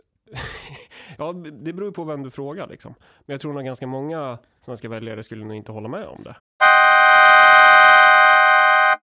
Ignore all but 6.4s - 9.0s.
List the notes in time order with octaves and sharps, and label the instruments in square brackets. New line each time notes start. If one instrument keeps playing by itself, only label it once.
[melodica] D#5 F#5 G5 C6